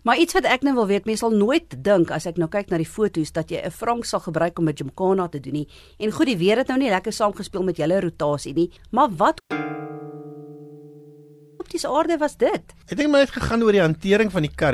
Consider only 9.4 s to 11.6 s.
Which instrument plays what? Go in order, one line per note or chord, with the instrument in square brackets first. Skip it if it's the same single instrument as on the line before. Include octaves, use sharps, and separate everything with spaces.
[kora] D3 D#3 F5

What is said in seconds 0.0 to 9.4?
Maar iets wat ek nou wil weet, mense sal nooit dink as ek nou kyk na die foto's dat jy 'n frank sal gebruik om met Jimkana te doen nie. En goed, die weer het nou nie lekker saamgespeel met julle rotasie nie, maar wat